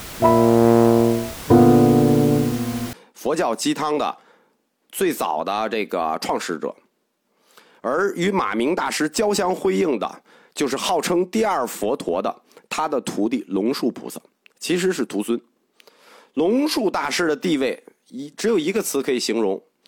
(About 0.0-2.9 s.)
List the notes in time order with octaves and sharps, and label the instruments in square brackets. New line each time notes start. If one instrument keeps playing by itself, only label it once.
[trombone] A#2 [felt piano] E5 B5
[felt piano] A#2 B3 F4 [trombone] D3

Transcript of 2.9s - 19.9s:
佛教鸡汤的最早的这个创始者。而与马明大师交相辉映的，就是号称第二佛陀的他的徒弟龙树菩萨，其实是徒孙。龙树大师的地位，一只有一个词可以形容：